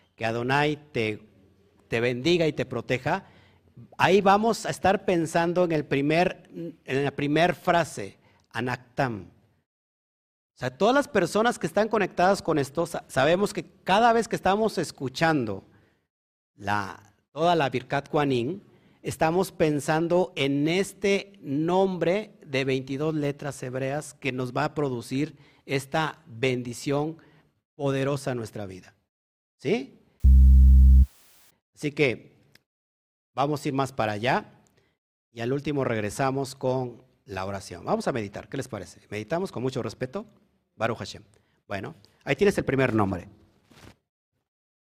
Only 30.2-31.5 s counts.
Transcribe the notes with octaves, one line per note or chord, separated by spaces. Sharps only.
C2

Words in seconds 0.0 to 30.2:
que Adonai te, te bendiga y te proteja, ahí vamos a estar pensando en, el primer, en la primera frase, Anaktam. O sea, todas las personas que están conectadas con esto, sabemos que cada vez que estamos escuchando la, toda la Birkat Kuanin, estamos pensando en este nombre de 22 letras hebreas que nos va a producir esta bendición poderosa en nuestra vida. ¿Sí?